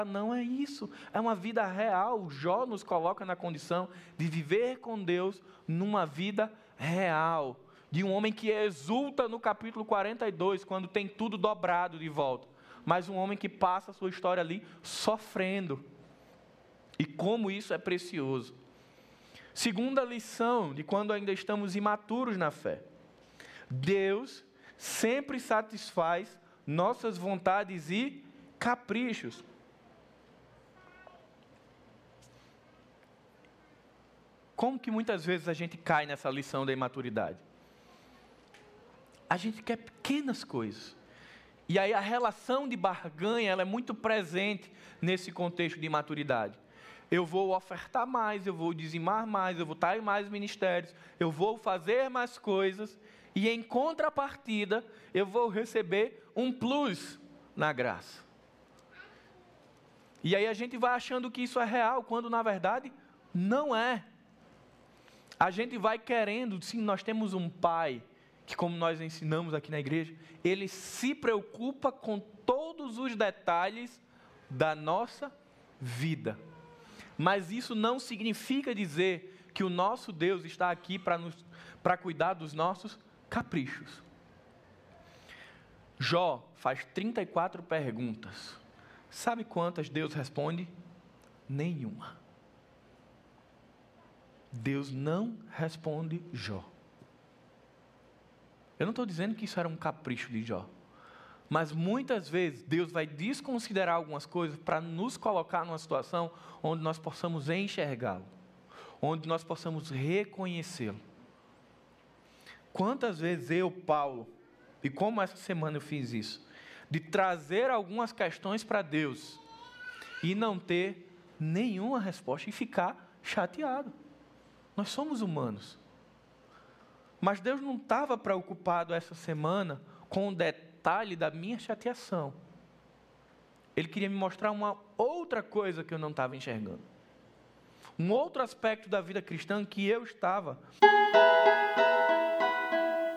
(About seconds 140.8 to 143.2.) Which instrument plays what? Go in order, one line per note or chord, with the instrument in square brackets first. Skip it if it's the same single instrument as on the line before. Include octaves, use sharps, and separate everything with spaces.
[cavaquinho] G#4
B4 E5 A#5
G#4
B4 E5 A#5
E4
B4 F#5 B5
E4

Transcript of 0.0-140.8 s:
Não é isso. É uma vida real. Jó nos coloca na condição de viver com Deus numa vida real de um homem que exulta no capítulo 42, quando tem tudo dobrado de volta, mas um homem que passa a sua história ali sofrendo. E como isso é precioso. Segunda lição de quando ainda estamos imaturos na fé. Deus sempre satisfaz nossas vontades e caprichos. Como que muitas vezes a gente cai nessa lição da imaturidade? A gente quer pequenas coisas. E aí a relação de barganha ela é muito presente nesse contexto de maturidade. Eu vou ofertar mais, eu vou dizimar mais, eu vou estar em mais ministérios, eu vou fazer mais coisas, e em contrapartida, eu vou receber um plus na graça. E aí a gente vai achando que isso é real, quando na verdade não é. A gente vai querendo, sim, nós temos um pai que, como nós ensinamos aqui na igreja, ele se preocupa com todos os detalhes da nossa vida. Mas isso não significa dizer que o nosso Deus está aqui para cuidar dos nossos caprichos. Jó faz 34 perguntas. Sabe quantas Deus responde? Nenhuma. Deus não responde Jó. Eu não estou dizendo que isso era um capricho de Jó. Mas muitas vezes Deus vai desconsiderar algumas coisas para nos colocar numa situação onde nós possamos enxergá-lo, onde nós possamos reconhecê-lo. Quantas vezes eu, Paulo, e como essa semana eu fiz isso, de trazer algumas questões para Deus e não ter nenhuma resposta e ficar chateado. Nós somos humanos. Mas Deus não estava preocupado essa semana com o detalhe da minha chateação. Ele queria me mostrar uma outra coisa que eu não estava enxergando. Um outro aspecto da vida cristã que eu estava